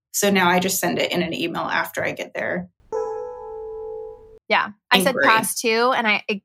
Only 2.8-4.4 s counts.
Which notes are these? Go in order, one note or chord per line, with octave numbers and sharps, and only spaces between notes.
A4 B4 G#5